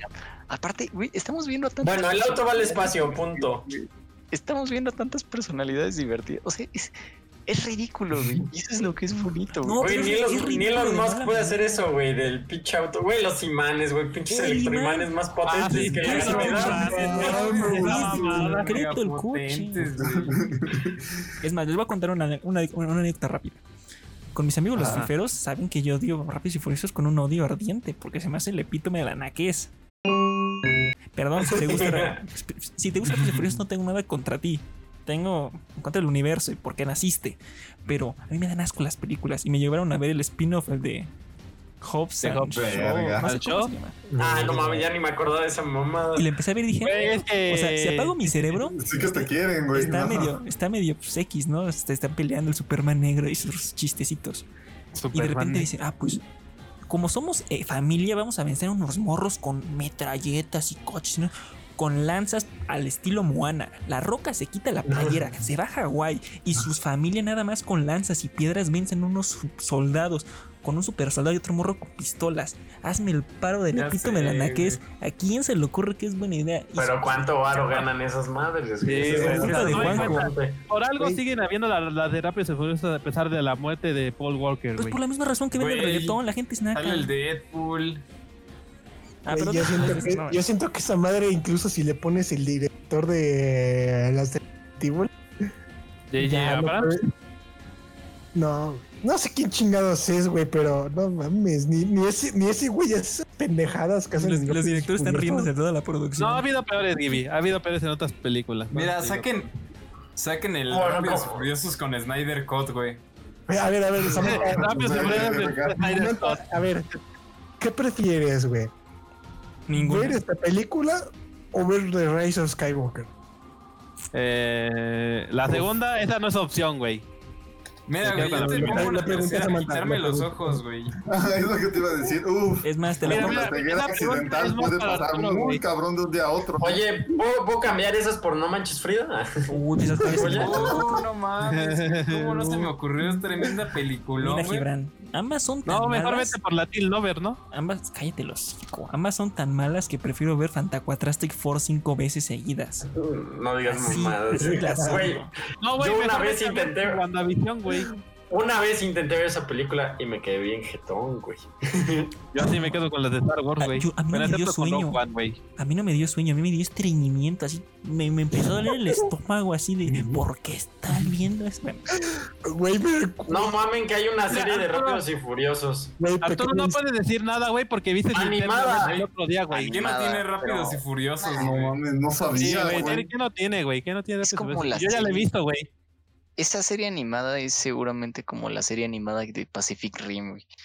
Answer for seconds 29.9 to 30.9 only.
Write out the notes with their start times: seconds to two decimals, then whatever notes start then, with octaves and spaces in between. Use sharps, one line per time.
30.05 G3 C#6 D#7 F7
30.63 D2 C3 G#6 C#7